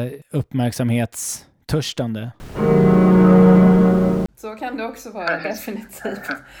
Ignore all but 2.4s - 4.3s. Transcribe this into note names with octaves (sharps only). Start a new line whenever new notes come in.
A2 C3 D#3 F#3 G#3